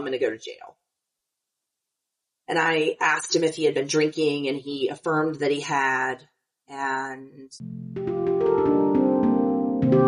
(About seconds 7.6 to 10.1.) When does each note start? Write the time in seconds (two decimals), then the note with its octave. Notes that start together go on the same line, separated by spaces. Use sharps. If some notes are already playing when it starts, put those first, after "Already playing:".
Already playing: C3 F3 A3
7.96 G4
8.07 F4
8.27 G4
8.41 A#4
8.46 A4
8.58 D#4
8.66 D3 G3 A#3 D4
8.95 C4
9.23 A#3
9.82 C3 D#3 A#3 C4
9.92 G4